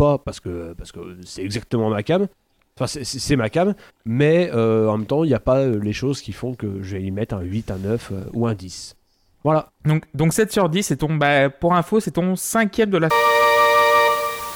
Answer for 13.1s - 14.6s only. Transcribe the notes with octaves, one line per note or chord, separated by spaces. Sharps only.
A#4 D5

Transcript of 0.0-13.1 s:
pas parce que parce que c'est exactement ma cam. Enfin, c'est- ma cam, mais euh, en même temps, il n'y a pas euh, les choses qui font que je vais y mettre un 8, un 9 euh, ou un 10. Voilà. Donc, donc 7 sur 10, c'est ton, bah, pour info, c'est ton cinquième de la